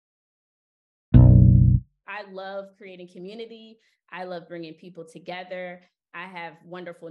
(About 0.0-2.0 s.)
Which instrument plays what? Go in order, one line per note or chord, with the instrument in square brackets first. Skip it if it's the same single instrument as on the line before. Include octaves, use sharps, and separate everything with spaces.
[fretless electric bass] F#1 B1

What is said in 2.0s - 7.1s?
I love creating community. I love bringing people together. I have wonderful